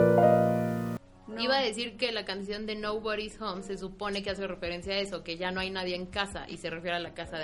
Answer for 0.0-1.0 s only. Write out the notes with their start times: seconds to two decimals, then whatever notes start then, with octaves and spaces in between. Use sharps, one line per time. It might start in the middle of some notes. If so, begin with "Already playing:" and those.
Already playing: A#2 F3 A#3 A#4 B4 D5
0.18 F5
0.23 A#3 D#5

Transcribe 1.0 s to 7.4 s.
No. Iba a decir que la canción de Nobody's Home se supone que hace referencia a eso, que ya no hay nadie en casa y se refiere a la casa de